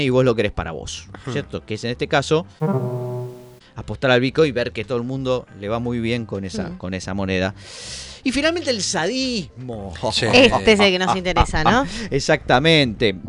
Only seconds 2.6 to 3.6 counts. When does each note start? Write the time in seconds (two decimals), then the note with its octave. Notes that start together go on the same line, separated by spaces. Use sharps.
2.61 D#3
2.67 G3
2.73 C3
2.78 B2